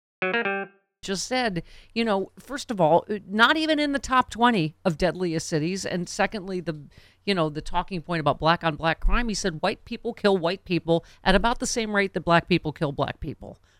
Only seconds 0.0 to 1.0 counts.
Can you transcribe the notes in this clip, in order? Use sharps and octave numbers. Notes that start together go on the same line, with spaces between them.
F#3
A#3
G3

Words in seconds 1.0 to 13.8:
just said, you know, first of all, not even in the top 20 of deadliest cities. And secondly, the, you know, the talking point about black on black crime, he said white people kill white people at about the same rate that black people kill black people.